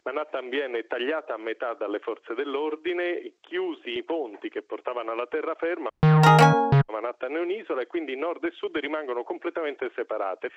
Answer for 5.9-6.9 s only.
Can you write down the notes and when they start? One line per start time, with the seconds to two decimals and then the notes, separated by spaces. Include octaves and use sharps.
6.03 D#3
6.23 G#4 A#4
6.39 A#3 C#4 G#5
6.72 C#3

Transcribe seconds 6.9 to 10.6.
Manhattan è un'isola e quindi nord e sud rimangono completamente separate.